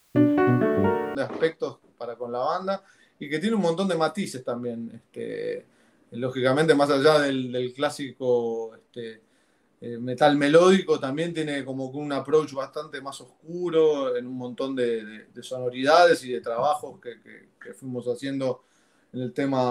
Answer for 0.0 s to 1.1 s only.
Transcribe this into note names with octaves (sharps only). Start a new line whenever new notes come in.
B2 D4
F#4
B2
A3
G2
A#4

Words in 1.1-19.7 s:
de aspectos para con la banda y que tiene un montón de matices también. Este, lógicamente, más allá del, clásico este, eh, metal melódico, también tiene como un approach bastante más oscuro en un montón de, sonoridades y de trabajos que, que fuimos haciendo en el tema